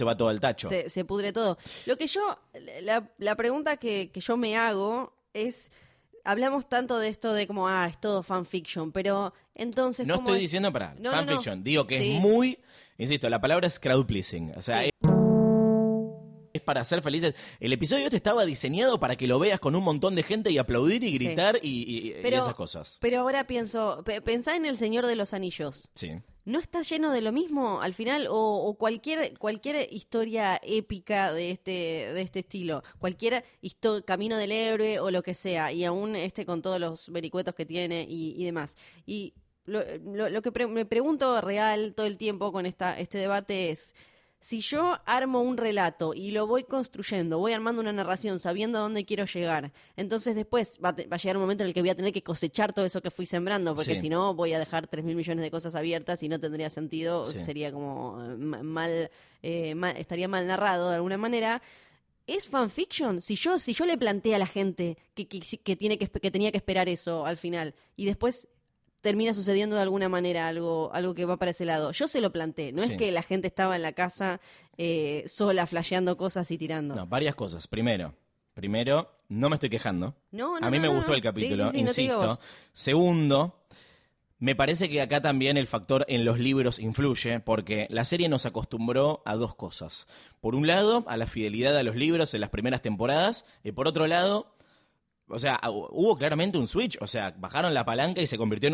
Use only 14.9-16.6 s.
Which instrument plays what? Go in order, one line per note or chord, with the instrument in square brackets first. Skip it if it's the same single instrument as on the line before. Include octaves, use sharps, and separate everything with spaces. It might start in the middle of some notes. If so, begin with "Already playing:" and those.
[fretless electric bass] D#3 F#3 [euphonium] A3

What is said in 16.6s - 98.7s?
es para ser felices. El episodio este estaba diseñado para que lo veas con un montón de gente y aplaudir y gritar y, y- y Pero, esas cosas. Pero ahora pienso, pe- pensá en El Señor de los Anillos. Sí. ¿No está lleno de lo mismo al final? O, o cualquier, cualquier historia épica de este, de este estilo, cualquier histo- camino del héroe o lo que sea, y aún este con todos los vericuetos que tiene y, y demás. Y lo, lo- lo que pre- me pregunto real todo el tiempo con esta, este debate es, si yo armo un relato y lo voy construyendo, voy armando una narración sabiendo a dónde quiero llegar, entonces después va a, te- va a llegar un momento en el que voy a tener que cosechar todo eso que fui sembrando, porque Sí. si no voy a dejar tres mil millones de cosas abiertas y no tendría sentido, Sí. sería como eh, ma- mal, eh, mal- estaría mal narrado de alguna manera. ¿Es fanfiction? Si yo, si yo le planteé a la gente que, que, que tiene que, que tenía que esperar eso al final y después termina sucediendo de alguna manera algo, algo que va para ese lado. Yo se lo planteé, no Sí. es que la gente estaba en la casa eh, sola, flasheando cosas y tirando. No, varias cosas. Primero, primero, no me estoy quejando. No, no, A mí no, me no, gustó el capítulo, Sí, sí, insisto. Segundo, Me parece que acá también el factor en los libros influye, porque la serie nos acostumbró a dos cosas. Por un lado, a la fidelidad a los libros en las primeras temporadas, y por otro lado, o sea, hubo claramente un switch, o sea, bajaron la palanca y se convirtió en